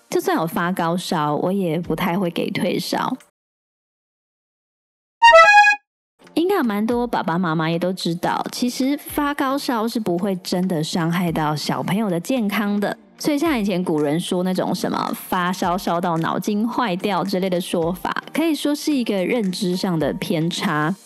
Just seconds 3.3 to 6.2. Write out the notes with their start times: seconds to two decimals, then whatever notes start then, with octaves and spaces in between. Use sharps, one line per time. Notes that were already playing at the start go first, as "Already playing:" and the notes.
5.23 A#5
5.34 E5
5.44 G#5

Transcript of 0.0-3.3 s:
就算有发高烧，我也不太会给退烧。